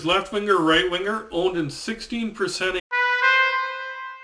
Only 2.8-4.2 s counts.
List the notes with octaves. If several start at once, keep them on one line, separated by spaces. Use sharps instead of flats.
B4
C5